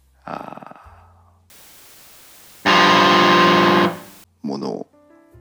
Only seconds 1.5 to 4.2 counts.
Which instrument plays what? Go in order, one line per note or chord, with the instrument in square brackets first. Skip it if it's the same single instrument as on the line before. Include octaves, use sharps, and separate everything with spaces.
[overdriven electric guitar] G2 F3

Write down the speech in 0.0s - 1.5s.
あ